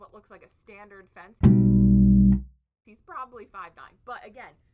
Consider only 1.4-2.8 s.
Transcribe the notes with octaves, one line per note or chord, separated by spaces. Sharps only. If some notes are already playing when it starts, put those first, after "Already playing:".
B1 G3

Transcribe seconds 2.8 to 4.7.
He's probably five nine. But again,